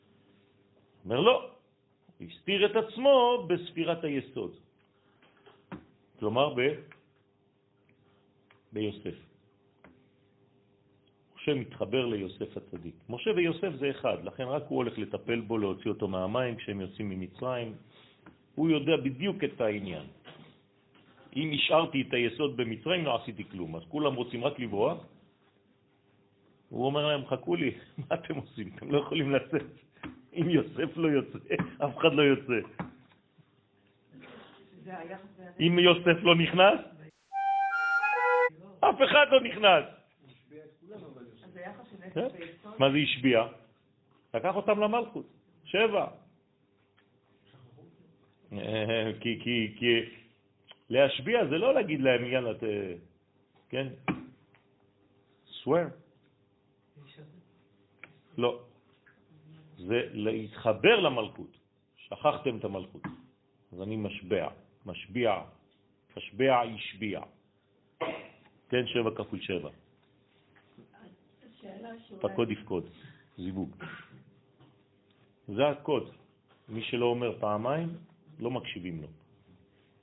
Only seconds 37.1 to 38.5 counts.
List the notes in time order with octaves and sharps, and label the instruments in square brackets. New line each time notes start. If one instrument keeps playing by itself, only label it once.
[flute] G5
F6
G#5
B4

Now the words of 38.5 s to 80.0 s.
אף אחד לא נכנס. כן? מה זה השביע? לקח אותם למלכות, שבע. כי, כי, כי להשביע זה לא להגיד להם, יאללה, ת... כן? swear. לא. זה להתחבר למלכות. שכחתם את המלכות. אז אני משבע, משביע, משבע, ישביע. כן, שבע כפול שבע. פקוד יפקוד, זיווג. זה הקוד. מי שלא אומר פעמיים, לא מקשיבים לו.